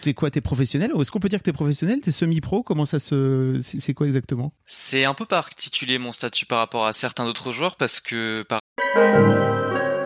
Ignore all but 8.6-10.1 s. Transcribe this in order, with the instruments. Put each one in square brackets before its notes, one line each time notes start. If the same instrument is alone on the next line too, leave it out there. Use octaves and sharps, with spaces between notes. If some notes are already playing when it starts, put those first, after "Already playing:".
[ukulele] C#5 [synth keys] B5 G6 B6
[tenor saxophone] G#3 [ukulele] A#4 C5 G5
[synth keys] A2 D3 G3 [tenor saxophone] C4 [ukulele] A#4
[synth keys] G6
[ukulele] F#4 C#5